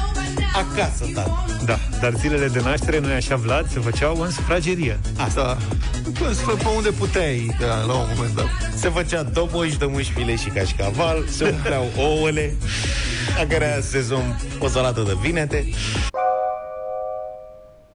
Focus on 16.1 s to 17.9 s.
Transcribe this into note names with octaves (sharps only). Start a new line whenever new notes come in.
C5 D#5 F#5 D6